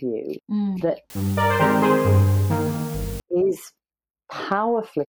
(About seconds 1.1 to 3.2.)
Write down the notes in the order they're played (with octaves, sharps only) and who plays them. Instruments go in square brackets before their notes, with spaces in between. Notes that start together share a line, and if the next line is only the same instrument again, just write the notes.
[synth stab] G2
A#4 D5
C5
D#3 G#3 C4 G4 A#4
G#4 C5
G2
D#3 A#3
G1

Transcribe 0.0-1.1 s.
you mm. that